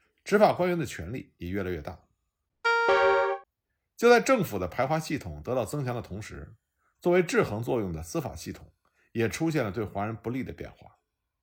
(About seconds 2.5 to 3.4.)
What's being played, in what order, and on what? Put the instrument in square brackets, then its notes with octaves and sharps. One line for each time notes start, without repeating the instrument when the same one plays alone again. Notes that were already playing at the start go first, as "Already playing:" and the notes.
[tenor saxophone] A#4
[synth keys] G4 C#5 G5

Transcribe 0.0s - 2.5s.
执法官员的权力也越来越大。